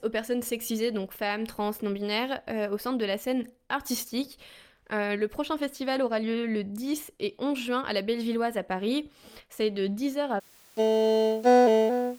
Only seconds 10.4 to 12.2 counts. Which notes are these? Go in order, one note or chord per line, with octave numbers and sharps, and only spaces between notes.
A3
B3
A3
B3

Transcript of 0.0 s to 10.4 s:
aux personnes sexisées, donc femmes, trans, non-binaires, euh, au centre de la scène artistique. Le prochain festival aura lieu le 10 et 11 juin à la Bellevilloise à Paris. C'est de 10h à